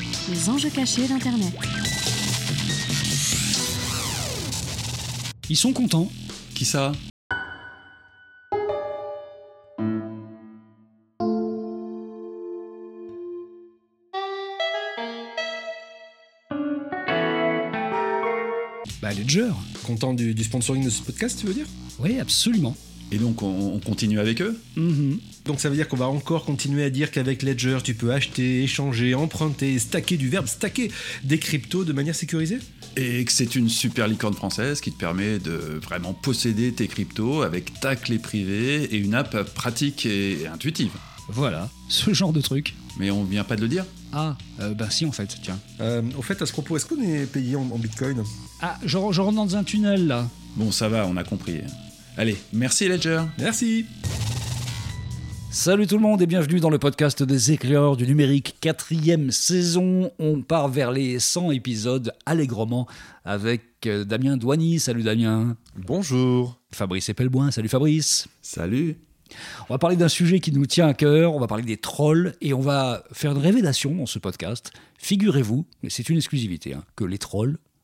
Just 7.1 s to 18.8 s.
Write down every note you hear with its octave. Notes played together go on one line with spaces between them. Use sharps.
F#6
G#4
D5
A2
A3 F4
G4
E5
G#4
A#3
E5
C#4 D4
F#4
E3 B3 C#4 F#4 A4 E5 C#6
A3 G5
G4 A#5
A#4 F5 C#6